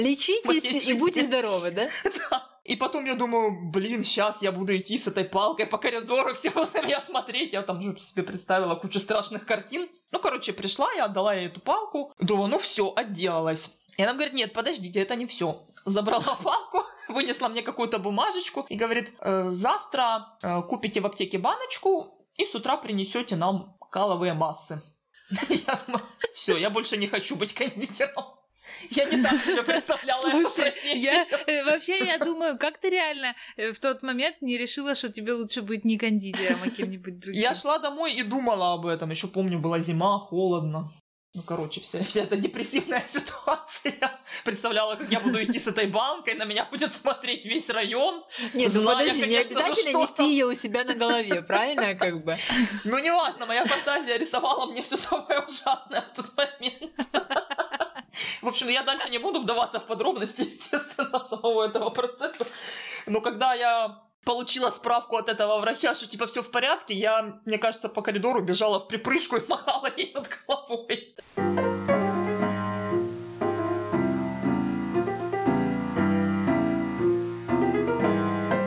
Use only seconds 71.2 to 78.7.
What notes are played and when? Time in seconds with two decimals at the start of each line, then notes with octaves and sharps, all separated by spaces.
71.37 G2 F3 G4
71.57 C5
71.63 A#4
71.88 G3 C#5
71.93 G#2
72.01 G4
72.14 F4
72.27 G#4
72.39 G#2 G3
72.90 A#2 F3
73.41 G#2 F3 G4
73.58 E4
73.66 F4
73.92 F2 C3 G3 E4
74.43 E2 C#3 G3
74.94 A#2 F4
74.97 F3
75.07 G4
75.20 F4
75.32 G4
75.45 E2 C#3 E3 G3
75.96 G2 E3 G3
76.47 E2 C#3 G3 E4
76.98 A#2 F3
77.48 E2 C3 F3 F4
77.61 G4
77.74 G#4
77.87 A#4
78.00 G#2 E3 G3
78.51 G3 C5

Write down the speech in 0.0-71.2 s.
Лечитесь и будьте здоровы, да? Да. И потом я думаю, блин, сейчас я буду идти с этой палкой по коридору, все будут на меня смотреть. Я там же себе представила кучу страшных картин. Ну, короче, пришла, я отдала ей эту палку. Думаю, ну все, отделалась. И она говорит, нет, подождите, это не все. Забрала палку, вынесла мне какую-то бумажечку и говорит, «Э, завтра э, купите в аптеке баночку и с утра принесете нам каловые массы. Я думаю, все, я больше не хочу быть кондитером. Я не так себе представляла эту Слушай, профессию. я э, вообще я думаю, как ты реально э, в тот момент не решила, что тебе лучше быть не кондитером, а кем-нибудь другим? Я шла домой и думала об этом. Еще помню, была зима, холодно. Ну, короче, вся, вся эта депрессивная ситуация. Представляла, как я буду идти с этой банкой, на меня будет смотреть весь район. Нет, ну подожди, не обязательно нести ее у себя на голове, правильно, как бы? Ну, неважно, моя фантазия рисовала мне все самое ужасное в тот момент. В общем, я дальше не буду вдаваться в подробности, естественно, самого этого процесса. Но когда я получила справку от этого врача, что типа все в порядке, я, мне кажется, по коридору бежала в припрыжку и махала ей над головой.